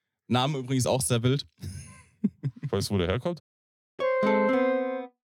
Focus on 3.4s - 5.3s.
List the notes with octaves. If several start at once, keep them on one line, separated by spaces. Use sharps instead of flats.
C5 C#5
G#3 C4 A4
B3 C4